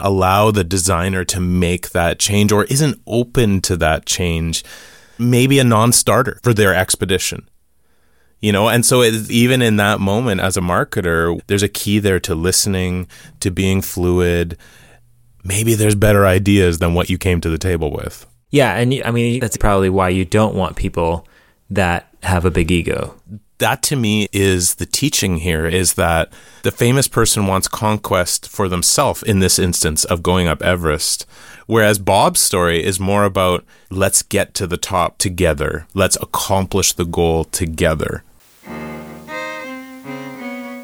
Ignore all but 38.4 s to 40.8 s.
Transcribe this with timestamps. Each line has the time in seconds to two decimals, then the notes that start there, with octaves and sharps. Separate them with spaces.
38.64 D#2 F3
39.28 D#4 C5
39.66 C4
40.04 C#3 C4
40.37 B3 C#5